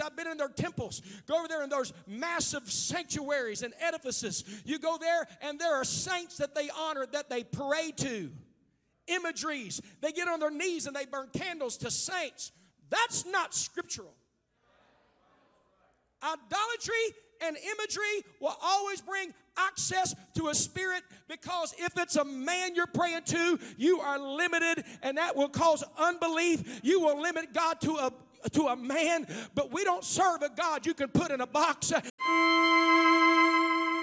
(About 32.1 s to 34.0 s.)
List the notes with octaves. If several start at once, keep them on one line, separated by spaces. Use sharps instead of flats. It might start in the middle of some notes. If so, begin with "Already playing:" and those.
E4 C6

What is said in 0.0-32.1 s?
I've been in their temples. Go over there in those massive sanctuaries and edifices. You go there, and there are saints that they honor, that they pray to. Imageries. They get on their knees and they burn candles to saints. That's not scriptural. Idolatry and imagery will always bring access to a spirit because if it's a man you're praying to, you are limited and that will cause unbelief. You will limit God to a to a man, but we don't serve a God you can put in a box.